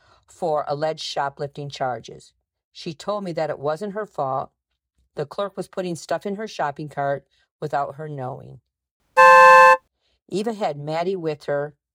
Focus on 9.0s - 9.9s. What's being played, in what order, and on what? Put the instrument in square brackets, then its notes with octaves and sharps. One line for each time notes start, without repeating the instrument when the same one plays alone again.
[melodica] C5 A5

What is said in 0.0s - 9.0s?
for alleged shoplifting charges. She told me that it wasn't her fault. The clerk was putting stuff in her shopping cart without her knowing.